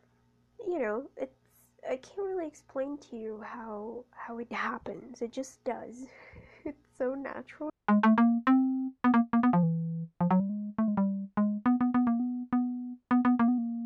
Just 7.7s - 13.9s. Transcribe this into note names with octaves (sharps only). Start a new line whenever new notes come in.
G#3
A3
A#3
C4
B3
A#3
A#3
B3
F3
E3
F3
F#3
G3
G#3
A3
G#3
G3
G#3
B3
B3
B3
A#3
B3
B3
B3
B3
A#3
B3
A#3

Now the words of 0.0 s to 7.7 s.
you know, it's I can't really explain to you how how it happens. It just does. it's so natural